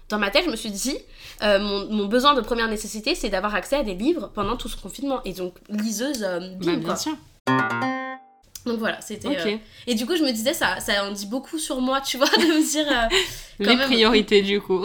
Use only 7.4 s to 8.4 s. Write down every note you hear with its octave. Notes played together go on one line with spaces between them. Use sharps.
C3
A2
A#2
C4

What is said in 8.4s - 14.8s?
Donc voilà, c'était. Et du coup, je me disais, ça, ça en dit beaucoup sur moi, tu vois, de me dire. Les priorités, du coup.